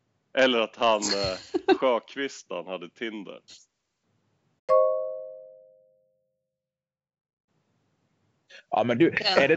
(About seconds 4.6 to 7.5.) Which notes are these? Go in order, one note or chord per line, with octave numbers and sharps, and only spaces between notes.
C5 D#5 C#6